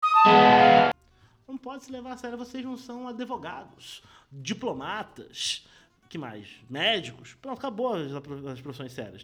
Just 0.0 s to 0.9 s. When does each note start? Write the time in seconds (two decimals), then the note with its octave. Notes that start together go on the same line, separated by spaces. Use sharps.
0.02 D#6
0.15 A5
0.26 G#3 B3
0.58 F5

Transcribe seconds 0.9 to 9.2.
Não pode se levar a sério, vocês não são advogados, diplomatas, que mais? Médicos. Pronto, acabou as, as profissões sérias.